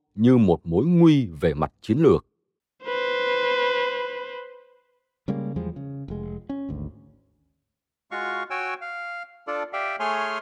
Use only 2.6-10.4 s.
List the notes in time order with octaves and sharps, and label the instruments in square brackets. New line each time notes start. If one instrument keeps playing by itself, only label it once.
[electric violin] B4 C5
[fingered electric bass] C#3 G3 G#3 A#3
E2 F3 G3 G#3
C#3
F1 G#3
C#4
G#1 D2
[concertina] G#3 F4 F#4 F5 C#6
F#4 C#5 G5 G#5 E6
F5
D4 F4 A4 D5
G4 D5 E5 F5 G5
A3 G#4 C#5 G#5 C6 F6